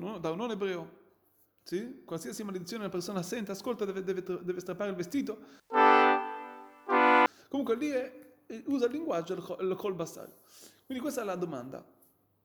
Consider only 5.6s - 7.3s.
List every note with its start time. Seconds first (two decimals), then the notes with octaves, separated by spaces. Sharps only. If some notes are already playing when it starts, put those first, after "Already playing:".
5.73 B3 D4 G4 A4
6.88 B3 D4 F4 G4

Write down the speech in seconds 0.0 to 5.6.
da, un non ebreo. Sì? Qualsiasi maledizione una persona sente, ascolta, deve, deve, deve strappare il vestito.